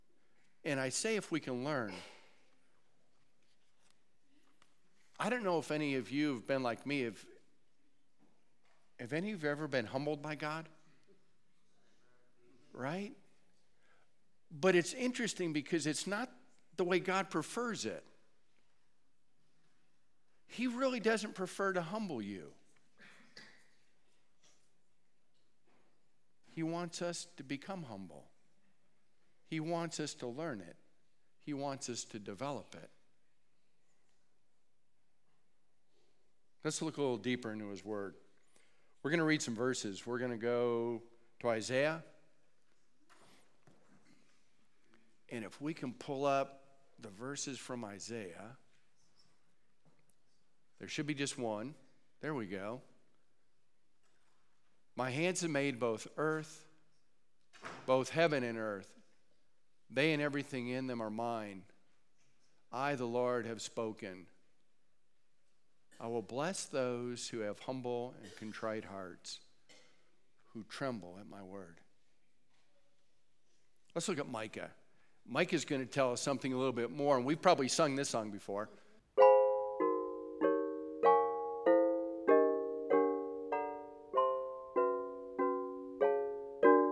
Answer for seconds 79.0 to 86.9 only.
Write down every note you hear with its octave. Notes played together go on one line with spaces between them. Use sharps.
G#4 C5 F5 G#5 B5
D#4 F#4 A#4
D#4 G4 A#4 C#5
A#4 C#5 F5 G#5 C#6
E4 A4 C5 F5
D4 G4 A#4 D#5
D4 G4 A#4 C#5 F#5
A4 D5 F#5 A#5
G4 C5 E5 A5 C6
C#4 F#4 B4 E5
C#4 F#4 B4
G#4 C#5 F5 A5
D4 F#4 A#4 D5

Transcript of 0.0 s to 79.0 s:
And I say if we can learn. I don't know if any of you have been like me. Have, have any of you ever been humbled by God? Right? But it's interesting because it's not the way God prefers it. He really doesn't prefer to humble you. He wants us to become humble. He wants us to learn it. He wants us to develop it. Let's look a little deeper into His Word. We're going to read some verses. We're going to go to Isaiah And if we can pull up the verses from Isaiah, there should be just one. There we go. My hands have made both earth, both heaven and earth. They and everything in them are mine. I, the Lord, have spoken. I will bless those who have humble and contrite hearts, who tremble at my word. Let's look at Micah. Micah is going to tell us something a little bit more, and we've probably sung this song before.